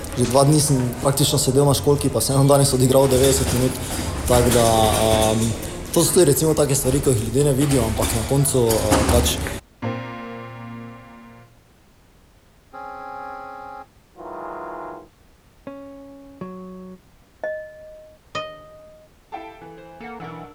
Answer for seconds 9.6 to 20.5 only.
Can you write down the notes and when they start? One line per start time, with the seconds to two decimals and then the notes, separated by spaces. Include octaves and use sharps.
9.82 A#2 A#3 C4
12.73 C4 C#4 G#4
14.17 D#3 E3 F#3 G#3 F4
15.67 C#4
16.41 F#3
17.44 D#5
18.35 D#5
19.32 E4 G4 A4 F5 G5 A5
19.61 E3
19.78 C5
20.00 A#3 A4 F#5
20.20 B1 E3 D4 A#4 F#5 E6